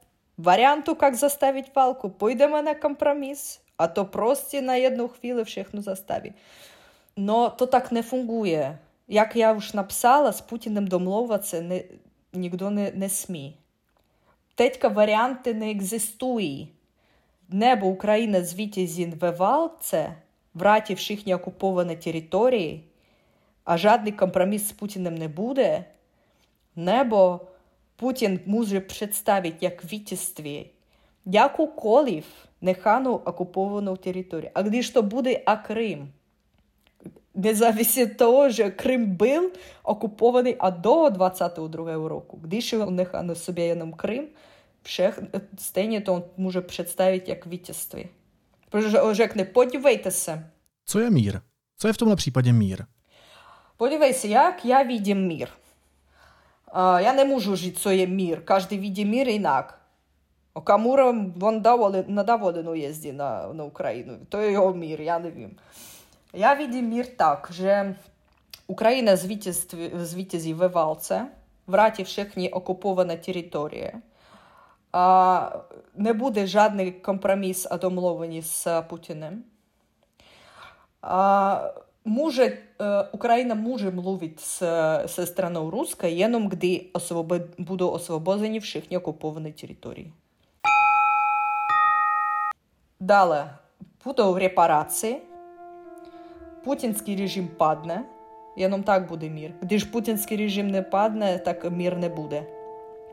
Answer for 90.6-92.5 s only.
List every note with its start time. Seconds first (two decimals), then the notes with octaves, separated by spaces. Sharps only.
90.65 G#5 E6 D7 D#7
91.69 D#6 A#6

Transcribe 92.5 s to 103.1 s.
Далі, буде репарації– путінський режим падне, і нам так буде мір. Když путінський режим не падне, так мір не буде.